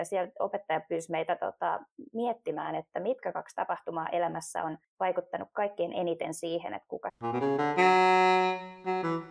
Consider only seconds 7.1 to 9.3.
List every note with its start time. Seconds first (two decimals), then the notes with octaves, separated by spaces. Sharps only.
7.22 A#2
7.32 B2
7.41 C#3
7.58 D3
7.77 F#3
8.86 F#3
9.03 E3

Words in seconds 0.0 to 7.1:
siellä opettaja pyysi meitä tota, miettimään, että mitkä kaksi tapahtumaa elämässä on vaikuttanut kaikkein eniten siihen, että kuka